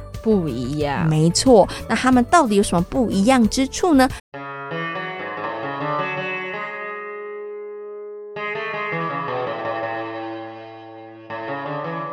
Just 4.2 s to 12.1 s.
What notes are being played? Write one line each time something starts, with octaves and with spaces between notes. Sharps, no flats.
C#3
E3
F#3
G#2
G#2
A2
C#3
D3
F#3
F#3
G#3
G#3
A3
G#3
E3
C#3
B2
A2
A2
A2
A2
C#3
D3
E3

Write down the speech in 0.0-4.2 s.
不一样，没错。那他们到底有什么不一样之处呢？